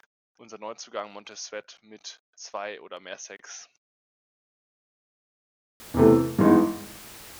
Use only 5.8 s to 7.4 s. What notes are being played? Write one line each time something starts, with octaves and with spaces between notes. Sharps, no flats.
E2 C3 E3 A3
G2 E3 G#3 B3 D#4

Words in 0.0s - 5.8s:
unser Neuzugang Montesvet mit zwei oder mehr Sex.